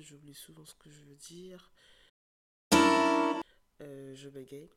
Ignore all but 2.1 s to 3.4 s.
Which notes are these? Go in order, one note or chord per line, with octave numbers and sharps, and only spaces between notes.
C#4 D4 E4 A#4